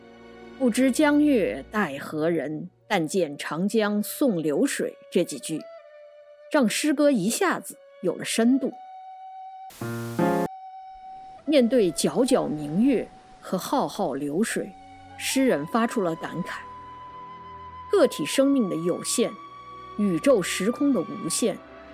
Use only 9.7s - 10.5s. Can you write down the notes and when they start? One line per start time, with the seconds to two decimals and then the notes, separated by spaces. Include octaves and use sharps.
9.81 A#2
10.19 F3 G#3 C#4 F4